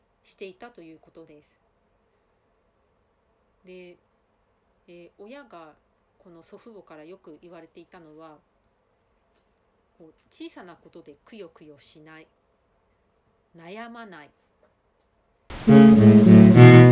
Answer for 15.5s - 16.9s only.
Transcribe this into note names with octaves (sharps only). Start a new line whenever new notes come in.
C#3 A3
A2 G#3
A2 F#3
B2 E3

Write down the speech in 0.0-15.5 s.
していたということです。で、えー、親がこの祖父母からよく言われていたのは小さなことでくよくよしない悩まない